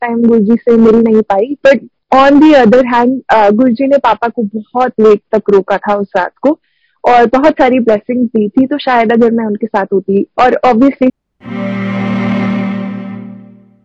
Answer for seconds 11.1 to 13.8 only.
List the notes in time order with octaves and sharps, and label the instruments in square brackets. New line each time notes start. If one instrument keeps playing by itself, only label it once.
[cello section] A#2 G3 C4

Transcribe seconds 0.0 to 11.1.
टाइम गुरुजी से मिल नहीं पाई but on the other hand Guruji ने पापा को बहुत लेट तक रोका था उस रात को और बहुत सारी ब्लेसिंग दी थी तो शायद अगर मैं उनके साथ होती और ऑब्वियसली